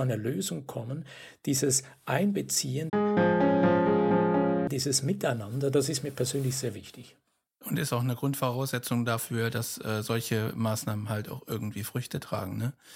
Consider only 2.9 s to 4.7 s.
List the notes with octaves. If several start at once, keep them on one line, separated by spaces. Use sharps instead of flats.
G#3
F3
C#4
F3
G#3
F3
C#4